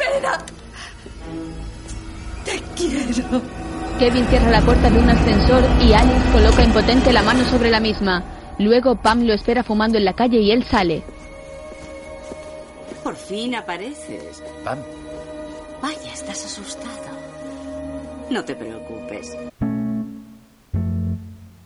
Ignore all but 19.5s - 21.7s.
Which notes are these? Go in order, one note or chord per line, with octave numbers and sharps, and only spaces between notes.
B2 A3 C#4
F#2 F3 A3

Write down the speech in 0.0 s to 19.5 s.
Espera. Te quiero. Kevin cierra la puerta de un ascensor y Alice coloca impotente la mano sobre la misma. Luego Pam lo espera fumando en la calle y él sale. Por fin apareces. Pam. Vaya, estás asustado. No te preocupes.